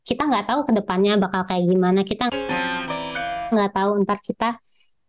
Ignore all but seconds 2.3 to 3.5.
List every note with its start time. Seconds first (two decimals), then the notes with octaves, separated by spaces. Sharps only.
2.32 C#4 G#4 C5 F7
2.49 F3 F#3 C4 A5 A6 D#7
2.87 E3 D5 A#5
3.15 F5 F#6 G6 C#7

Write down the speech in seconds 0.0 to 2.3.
kita nggak tahu ke depannya bakal kayak gimana, kita